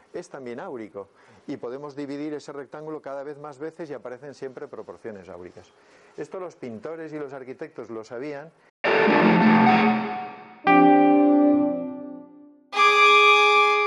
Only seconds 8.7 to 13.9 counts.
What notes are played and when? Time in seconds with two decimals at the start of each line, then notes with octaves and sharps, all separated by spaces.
8.85 F4 G4 A4 A#4 C#5 D5
9.07 G#3 D4 F4
9.21 F3 A3 D#4
9.41 C3 A3
9.66 A2 G#4 F#5
10.67 F3 C4 D4 G4
12.73 G#4 D6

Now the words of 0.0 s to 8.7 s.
es también áurico. Y podemos dividir ese rectángulo cada vez más veces y aparecen siempre proporciones áuricas. Esto los pintores y los arquitectos lo sabían